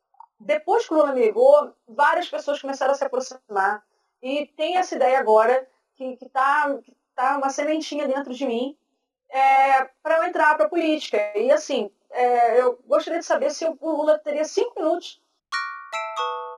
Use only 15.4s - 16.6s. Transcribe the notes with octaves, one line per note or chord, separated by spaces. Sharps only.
C#6 D6 F6 F#6 A#6 D7
E5 A5 E6 C7 D7 E7
B4 A5 C#6 D#6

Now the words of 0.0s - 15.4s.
depois que o Lula me ligou, várias pessoas começaram a se aproximar e tem essa ideia agora que está que tá uma sementinha dentro de mim é, para eu entrar para a política. E assim, é, eu gostaria de saber se o Lula teria cinco minutos